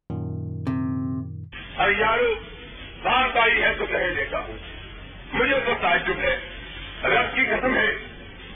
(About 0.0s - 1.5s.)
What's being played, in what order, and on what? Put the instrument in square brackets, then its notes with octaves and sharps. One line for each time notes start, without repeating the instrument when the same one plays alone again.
[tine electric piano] F#2 A#2 D#3
[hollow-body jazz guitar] C3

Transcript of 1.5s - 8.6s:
اور یارو، بات آئی ہے تو کہہ دیتا ہوں۔ مجھے تو تعجب ہے۔ رب کی قسم ہے،